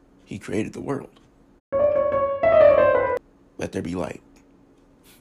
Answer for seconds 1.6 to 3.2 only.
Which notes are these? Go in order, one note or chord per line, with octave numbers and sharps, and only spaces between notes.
C#5
D5
C#5
C#5
E5
D#5
D5
C#5
C5
B4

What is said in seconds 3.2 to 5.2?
Let there be light.